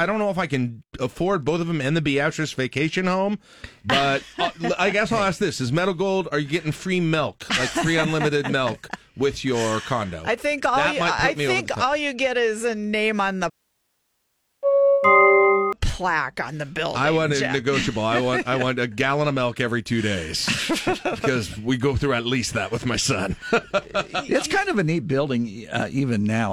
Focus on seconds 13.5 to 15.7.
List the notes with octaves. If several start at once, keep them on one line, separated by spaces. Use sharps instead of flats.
C#5
G3 C6 D#6 C7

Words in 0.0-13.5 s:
I don't know if I can afford both of them and the Beatrice Vacation Home, but uh, I guess I'll ask this: Is Meadow Gold? Are you getting free milk, like free unlimited milk, with your condo? I think all That you, I think all you get is a name on the